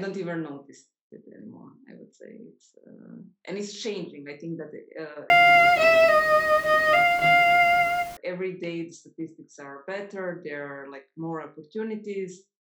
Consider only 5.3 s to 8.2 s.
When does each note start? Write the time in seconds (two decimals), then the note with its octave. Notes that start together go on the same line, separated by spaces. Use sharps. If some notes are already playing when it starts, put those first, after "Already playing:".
Already playing: F5
5.79 E5
6.08 D#5
6.65 D#5
6.93 F5
7.21 F5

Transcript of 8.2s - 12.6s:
every day the statistics are better. There are like more opportunities